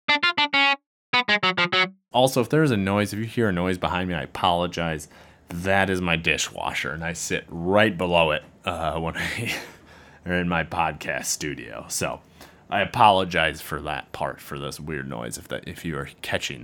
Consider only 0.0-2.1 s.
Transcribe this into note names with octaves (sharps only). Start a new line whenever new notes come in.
D4
F4
D4
C#4
B3
G#3
F#3
F3
F#3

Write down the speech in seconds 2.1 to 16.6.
Also, if there's a noise, if you hear a noise behind me, I apologize. That is my dishwasher, and I sit right below it uh, when I are in my podcast studio. So I apologize for that part for this weird noise if that if you are catching